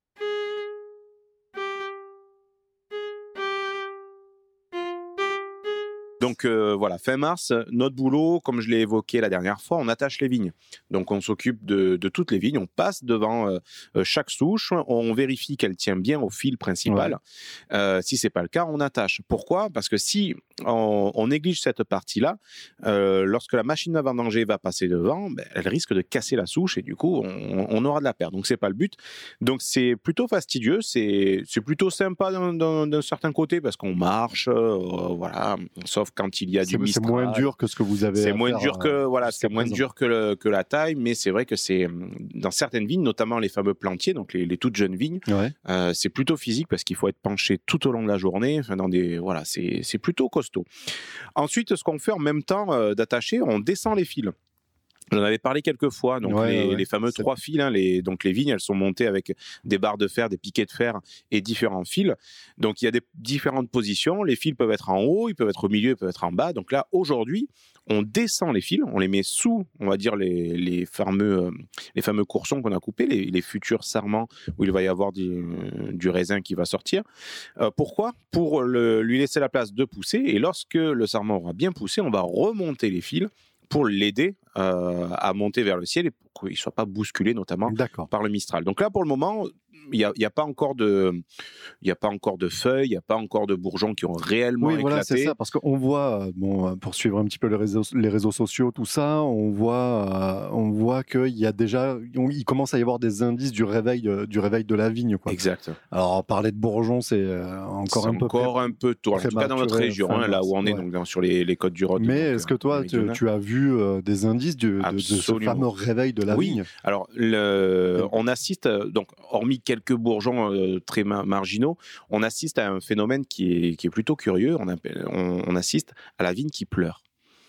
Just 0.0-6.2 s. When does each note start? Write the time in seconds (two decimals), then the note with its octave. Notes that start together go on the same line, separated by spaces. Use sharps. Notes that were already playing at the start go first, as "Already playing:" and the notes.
0.18 G#4
1.55 G4
2.91 G#4
3.36 G4
4.73 F4
5.18 G4
5.64 G#4